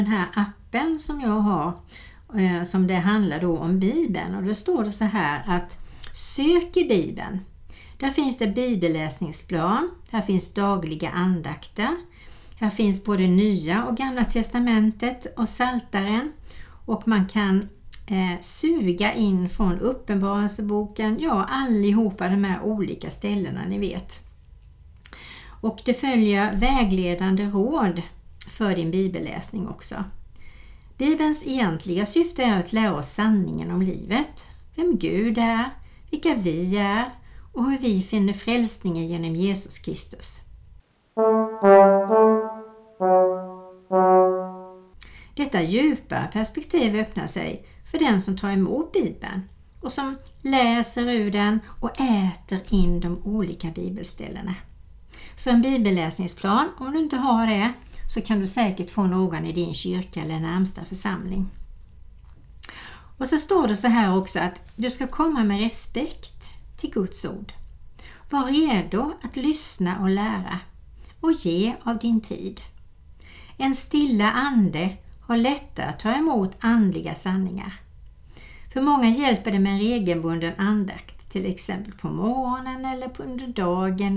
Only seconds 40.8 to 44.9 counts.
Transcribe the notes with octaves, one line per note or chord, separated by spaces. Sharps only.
A3
G3
A3
F#3
F#3